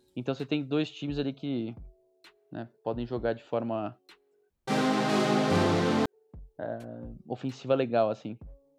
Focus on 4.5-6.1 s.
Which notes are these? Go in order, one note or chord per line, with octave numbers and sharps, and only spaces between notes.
C3 D#3 G#3 C4 G4
F#4 G#4
G2 D3 F3 A3 C4 G4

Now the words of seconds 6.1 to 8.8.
é, ofensiva legal, assim.